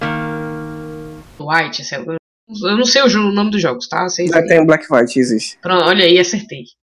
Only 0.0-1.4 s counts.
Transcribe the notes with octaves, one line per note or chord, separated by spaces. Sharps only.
D#3 A#3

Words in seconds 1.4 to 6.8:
White, sei lá. Eu não sei o, nome dos jogos, tá? Sei, Já tem Black White, existe. Pronto, olha aí, acertei.